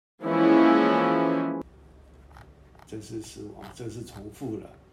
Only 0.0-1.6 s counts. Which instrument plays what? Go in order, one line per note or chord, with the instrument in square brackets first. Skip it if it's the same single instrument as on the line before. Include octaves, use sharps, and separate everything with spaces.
[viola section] E3 F3 G#3 A#3 C#4 E4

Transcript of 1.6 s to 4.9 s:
这是是啊，这是重复了。